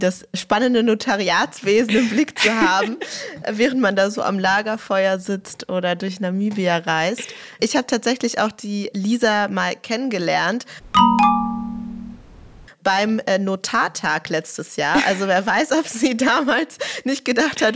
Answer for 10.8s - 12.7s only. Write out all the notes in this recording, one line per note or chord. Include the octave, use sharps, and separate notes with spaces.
G3 A#3 A#5 B5 D#6
G#5 D6